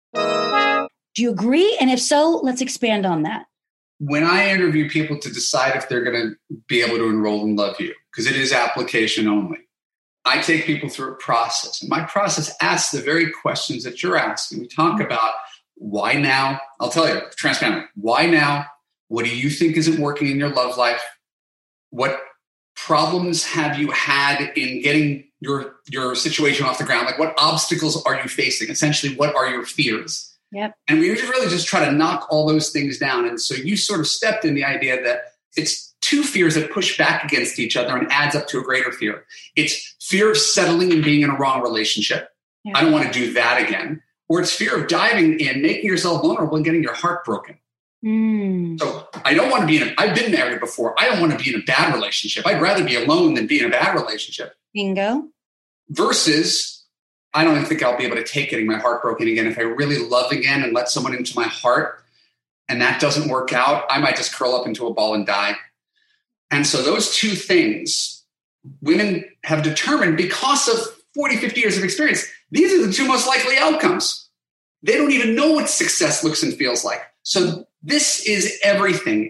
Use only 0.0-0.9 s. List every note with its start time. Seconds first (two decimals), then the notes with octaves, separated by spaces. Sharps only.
0.15 E3 G#3 A#3 D#5 D#6 E6
0.52 D2 A#3 C#4 G#4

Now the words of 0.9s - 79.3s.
Do you agree? And if so, let's expand on that. When I interview people to decide if they're going to be able to enroll in Love U, because it is application only, I take people through a process. And my process asks the very questions that you're asking. We talk mm-hmm. about why now? I'll tell you, transparently, why now? What do you think isn't working in your love life? What problems have you had in getting your your situation off the ground? Like what obstacles are you facing? Essentially, what are your fears? Yep. And we really just try to knock all those things down. And so you sort of stepped in the idea that it's two fears that push back against each other and adds up to a greater fear. It's fear of settling and being in a wrong relationship. I don't want to do that again. Or it's fear of diving in, making yourself vulnerable and getting your heart broken. Mm. So I don't want to be in a, I've been married before. I don't want to be in a bad relationship. I'd rather be alone than be in a bad relationship. Bingo. Versus I don't think I'll be able to take getting my heart broken again. If I really love again and let someone into my heart and that doesn't work out, I might just curl up into a ball and die. And so those two things women have determined because of 40, 50 years of experience, these are the two most likely outcomes. They don't even know what success looks and feels like. So this is everything.